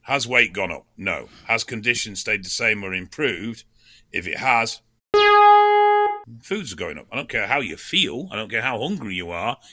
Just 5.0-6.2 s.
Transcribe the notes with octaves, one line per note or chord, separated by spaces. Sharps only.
G#4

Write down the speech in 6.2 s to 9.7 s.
food's going up. I don't care how you feel. I don't care how hungry you are.